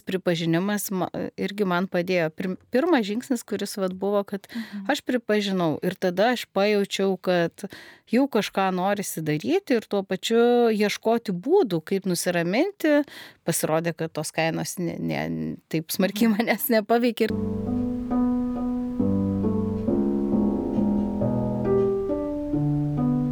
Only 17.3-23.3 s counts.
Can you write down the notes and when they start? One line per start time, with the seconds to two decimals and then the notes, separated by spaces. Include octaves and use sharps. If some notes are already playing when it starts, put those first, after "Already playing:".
Already playing: G2 A3
17.67 B3
18.11 B3
18.56 B3
19.00 G2
19.43 A3
19.87 C#2
20.32 E1
20.76 E1
21.21 B2
21.65 G4
22.09 D4
22.53 D3
22.97 B3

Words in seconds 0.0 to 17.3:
pripažinimas irgi man padėjo. Pirmas žingsnis, kuris vad buvo, kad mhm. aš pripažinau ir tada aš pajaučiau, kad jau kažką norisi daryti ir tuo pačiu ieškoti būdų, kaip nusiraminti. Pasirodė, kad tos kainos ne, ne, taip smarkiai mhm. manęs nepaveikia